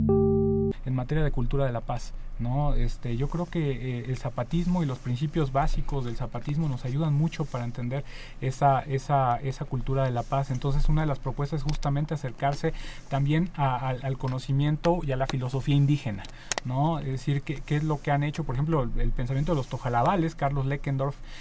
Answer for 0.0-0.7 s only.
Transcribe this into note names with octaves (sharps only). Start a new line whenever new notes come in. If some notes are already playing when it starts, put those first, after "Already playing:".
Already playing: G1 F#2 D3 A3
G4